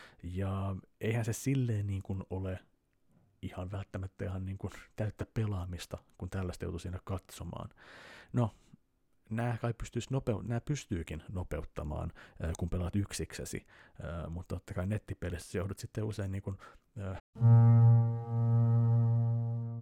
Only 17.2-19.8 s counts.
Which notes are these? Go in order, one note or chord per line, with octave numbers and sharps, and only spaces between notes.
A#2
A#2